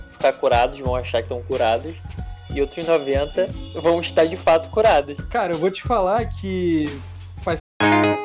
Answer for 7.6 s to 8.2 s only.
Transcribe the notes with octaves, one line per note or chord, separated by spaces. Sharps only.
G#2 G#3 D#4 G#5
F4
G#4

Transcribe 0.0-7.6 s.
ficar curados, vão achar que estão curados. E outros 90 vão estar de fato curados. Cara, eu vou te falar que faz